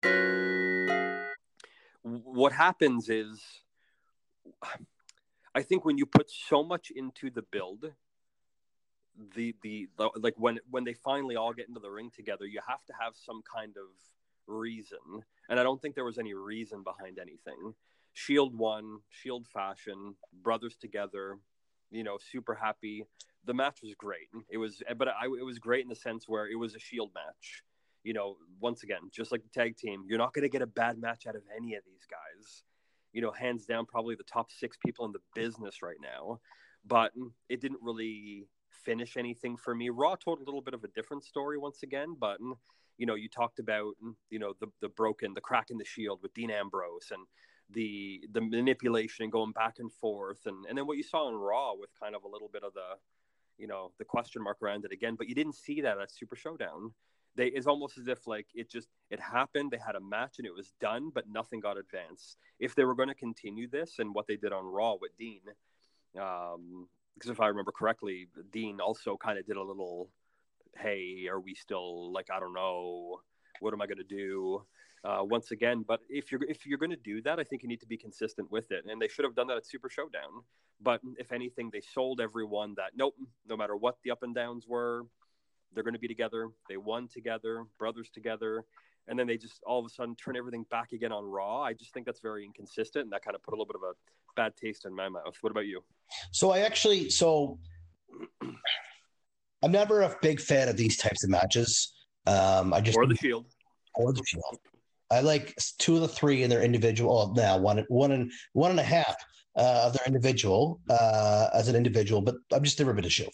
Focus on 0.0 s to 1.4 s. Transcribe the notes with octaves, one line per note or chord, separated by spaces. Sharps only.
F#2 F4 B4 C#5 F#6 A#6 B6
G#4 F5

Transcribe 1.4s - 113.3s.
What happens is, I think when you put so much into the build, the, the the like when when they finally all get into the ring together, you have to have some kind of reason, and I don't think there was any reason behind anything. Shield won, Shield fashion, brothers together, you know, super happy. The match was great. It was, but I, it was great in the sense where it was a Shield match. You know, once again, just like the tag team, you're not going to get a bad match out of any of these guys. You know, hands down, probably the top six people in the business right now. But it didn't really finish anything for me. Raw told a little bit of a different story once again, but you know, you talked about you know the the broken, the crack in the shield with Dean Ambrose and the the manipulation and going back and forth and and then what you saw in raw with kind of a little bit of the you know the question mark around it again but you didn't see that at super showdown they it's almost as if like it just it happened they had a match and it was done but nothing got advanced if they were going to continue this and what they did on raw with dean um because if i remember correctly dean also kind of did a little hey are we still like i don't know what am i going to do uh, once again. But if you're if you're going to do that, I think you need to be consistent with it, and they should have done that at Super Showdown. But if anything, they sold everyone that nope, no matter what the up and downs were, they're going to be together. They won together, brothers together, and then they just all of a sudden turn everything back again on Raw. I just think that's very inconsistent, and that kind of put a little bit of a bad taste in my mouth. What about you? So I actually so. I'm never a big fan of these types of matches. Um, I just or the Shield or the Shield. I like two of the three in their individual. Oh, now one, one and one and a half uh, of their individual uh, as an individual, but I'm just never been a Shield